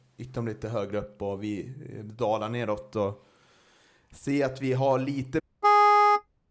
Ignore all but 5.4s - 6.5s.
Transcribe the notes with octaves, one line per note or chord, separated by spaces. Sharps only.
G#4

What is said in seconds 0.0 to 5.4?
gick de lite högre upp och vi eh, dalade neråt och se att vi har lite